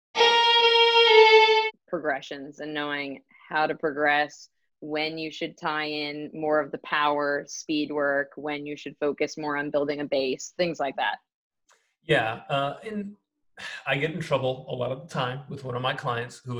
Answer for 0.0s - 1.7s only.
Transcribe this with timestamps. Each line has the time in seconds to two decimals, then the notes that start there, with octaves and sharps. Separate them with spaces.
0.16 A#4
0.61 A#4
1.07 A4